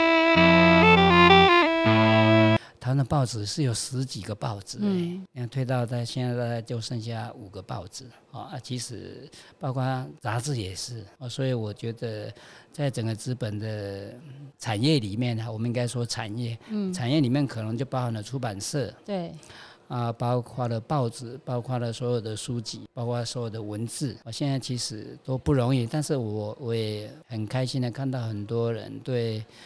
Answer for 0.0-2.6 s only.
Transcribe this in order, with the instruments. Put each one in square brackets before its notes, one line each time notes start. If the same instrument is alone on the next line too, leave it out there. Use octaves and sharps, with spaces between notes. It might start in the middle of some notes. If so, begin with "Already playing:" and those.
Already playing: [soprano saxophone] E4
[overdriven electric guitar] F2 [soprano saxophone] E4
[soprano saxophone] A4
G4
F4
G4
F4
D4
E4
[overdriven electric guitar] A2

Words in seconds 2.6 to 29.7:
台湾的报纸是有十几个报纸，嗯，你看退到在现在大概就剩下五个报纸啊。其实包括杂志也是啊，所以我觉得在整个资本的产业里面呢，我们应该说产业，嗯，产业里面可能就包含了出版社，对。啊，包括了报纸，包括了所有的书籍，包括所有的文字。我现在其实都不容易，但是我我也很开心的看到很多人对